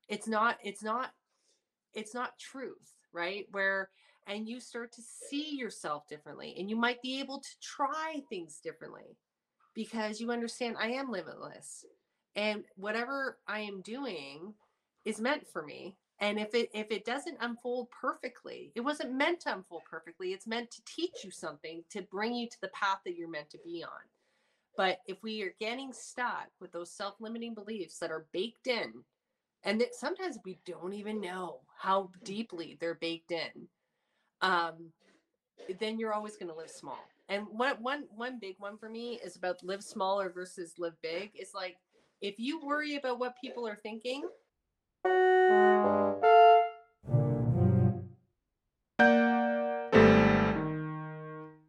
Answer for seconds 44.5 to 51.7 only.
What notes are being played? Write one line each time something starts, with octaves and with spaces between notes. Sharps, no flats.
F#4
G#3
G2
A4 F5
C2 A#2 D3
G2 B2 F3 F#3
A#3 D5 F#5 G6
G#1 G3 A3 B3 C4 A4
D#3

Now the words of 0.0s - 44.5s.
It's not, it's not, it's not truth, right? Where, and you start to see yourself differently and you might be able to try things differently because you understand I am limitless and whatever I am doing is meant for me. And if it if it doesn't unfold perfectly, it wasn't meant to unfold perfectly. It's meant to teach you something to bring you to the path that you're meant to be on. But if we are getting stuck with those self-limiting beliefs that are baked in, and that sometimes we don't even know how deeply they're baked in, um, then you're always going to live small. And one one one big one for me is about live smaller versus live big. It's like if you worry about what people are thinking